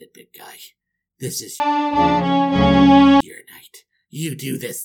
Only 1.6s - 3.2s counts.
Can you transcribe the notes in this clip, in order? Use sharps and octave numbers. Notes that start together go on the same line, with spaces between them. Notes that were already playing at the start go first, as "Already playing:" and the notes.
Already playing: D4
D#2 C#3 F3 D4
C#4
D2 C#3 F#3 C#4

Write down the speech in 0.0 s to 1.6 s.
it, big guy. This is